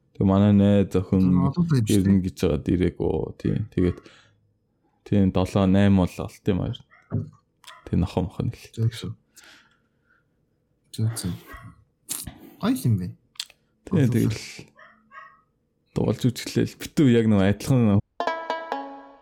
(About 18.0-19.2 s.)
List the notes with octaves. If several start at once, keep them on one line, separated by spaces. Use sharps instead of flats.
F4
E4
E4
C#4